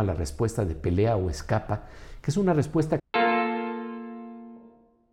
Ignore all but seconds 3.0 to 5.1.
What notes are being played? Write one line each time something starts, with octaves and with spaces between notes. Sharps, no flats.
A#3 F4 A4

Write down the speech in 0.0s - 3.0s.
la respuesta de pelea o escapa, que es una respuesta